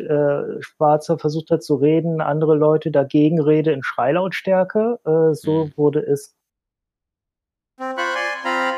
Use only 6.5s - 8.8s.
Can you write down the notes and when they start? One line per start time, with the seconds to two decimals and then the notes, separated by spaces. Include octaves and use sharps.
7.80 C4
7.97 F4 C5 B5 C#6 F#6
8.15 D5 G#5 C6
8.45 C4 F4 F5 A#5 B5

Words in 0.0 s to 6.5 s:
äh, Schwarzer versucht hat zu reden, andere Leute dagegen rede in Schreilautstärke. Äh, so Mhm. wurde es